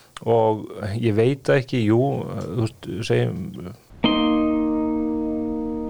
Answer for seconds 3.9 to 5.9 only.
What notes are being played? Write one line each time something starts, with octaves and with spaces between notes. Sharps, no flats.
A#3 D#4 C6